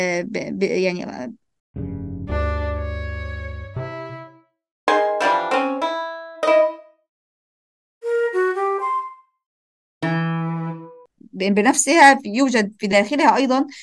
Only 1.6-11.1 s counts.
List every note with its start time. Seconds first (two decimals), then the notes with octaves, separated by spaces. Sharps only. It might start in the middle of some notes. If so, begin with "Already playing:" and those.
1.76 F1 G2 C#3
2.29 D2 G2 D4
2.78 C#5
3.76 C3 E4
4.88 D#3 G#4 G#5 C6
5.20 E3 F3 G3 D4
5.51 C4 C#4
5.82 E4
6.43 E4 D#5
8.03 A#4
8.33 F#4
8.55 G4
8.80 C6
10.02 E3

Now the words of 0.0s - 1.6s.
يعني